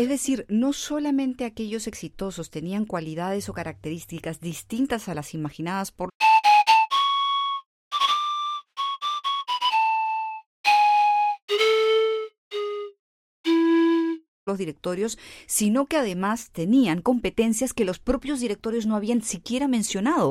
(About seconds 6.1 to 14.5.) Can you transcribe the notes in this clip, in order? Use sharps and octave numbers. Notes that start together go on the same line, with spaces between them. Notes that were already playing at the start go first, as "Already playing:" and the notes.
A5
G#5
A5
C#6
D6
C#6
D6
C#6
D6
C#6
B5
B5
A5
G#5
G#4
A4
G#4
E4